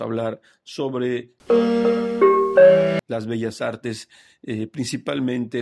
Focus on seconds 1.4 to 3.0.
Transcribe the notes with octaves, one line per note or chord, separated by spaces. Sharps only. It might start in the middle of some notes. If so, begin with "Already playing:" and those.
G3 A#3 A#4
A#4
G4
E3 G3 C#5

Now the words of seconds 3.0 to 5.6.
las bellas artes, eh, principalmente